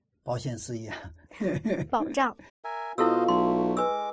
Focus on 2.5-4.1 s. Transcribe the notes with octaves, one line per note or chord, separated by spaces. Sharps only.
A#4 E5 G#5
B2 E4 F4 A4 C5 D#5 F5 E6
B1 A3 C6
G#3 B4 D6 E6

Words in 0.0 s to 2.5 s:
保险事业。保障。